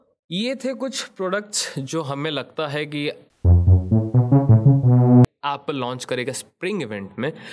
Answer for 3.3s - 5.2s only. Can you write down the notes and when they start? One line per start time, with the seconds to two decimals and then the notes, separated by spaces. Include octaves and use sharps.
3.44 F2
3.67 F#2
3.91 A2
4.14 B2
4.32 C#3
4.49 A2
4.65 C#3
4.83 B2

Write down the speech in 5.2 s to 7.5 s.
एप्पल लॉन्च करेगा स्प्रिंग इवेंट में